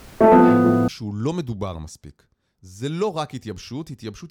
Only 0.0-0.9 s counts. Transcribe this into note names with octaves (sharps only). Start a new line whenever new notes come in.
A3
F3 B3
A2
A2